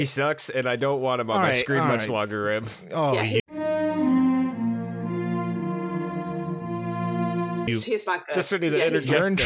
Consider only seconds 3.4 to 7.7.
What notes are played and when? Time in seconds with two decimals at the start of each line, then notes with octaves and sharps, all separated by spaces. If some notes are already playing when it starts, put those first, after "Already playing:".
3.53 G#2 F#3 D#4
4.04 C4
4.54 A#2 F3 A#3
5.06 F4
5.56 F2 D#3 F#3 F4
6.57 A#2 F3 F4